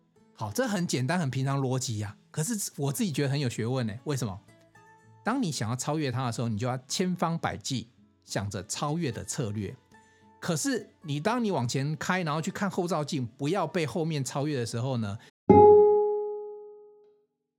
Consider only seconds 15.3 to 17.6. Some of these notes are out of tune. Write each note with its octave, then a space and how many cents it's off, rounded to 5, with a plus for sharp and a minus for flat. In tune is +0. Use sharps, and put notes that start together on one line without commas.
G#4 +10